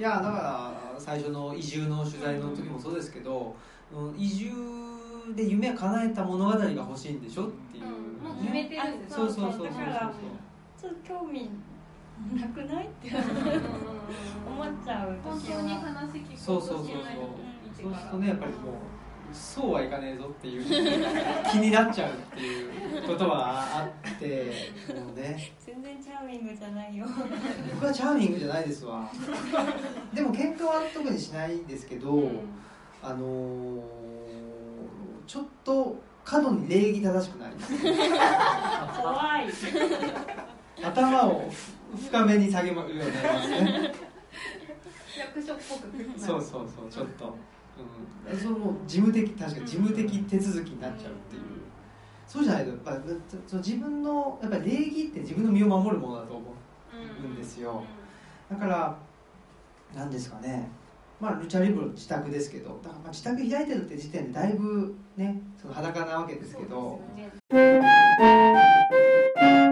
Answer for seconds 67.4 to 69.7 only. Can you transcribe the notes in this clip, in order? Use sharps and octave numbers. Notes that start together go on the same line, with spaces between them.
C4 C5
G#5
A3 A#5
G5
C5
C#4 F5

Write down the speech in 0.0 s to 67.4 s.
いやだから最初の移住の取材の時もそうですけど、うん移住で夢を叶えた物語が欲しいんでしょっていう、うん。もう決めてるんですそうそうそうそうそう。だからちょっと興味なくない？って思っちゃう本当に話聞こうそうそうそうそう。としないそうするとねやっぱりもうそうはいかねえぞっていう気になっちゃうっていうことはあってもうね。全然チャーミングじゃないよ。僕はチャーミングじゃないですわ。でも喧嘩は特にしないですけど、あのーちょっと過度に礼儀正しくなります。怖い頭を深めに下げるようになりますね。役所っぽくそうそうそうちょっと、うん、そう事務的確かに事務的手続きになっちゃうっていう、そうじゃないとやっぱその自分のやっぱり礼儀って自分の身を守るものだと思うんですよ。だから何ですかね。まあルチャリブロ自宅ですけどだからまあ自宅開いてるって時点でだいぶねその裸なわけですけど。